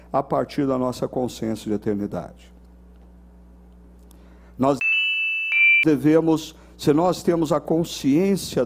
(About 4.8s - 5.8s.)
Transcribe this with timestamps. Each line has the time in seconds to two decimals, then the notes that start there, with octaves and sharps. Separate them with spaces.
4.81 E7
4.92 F#7
5.52 D7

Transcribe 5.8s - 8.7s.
devemos, se nós temos a consciência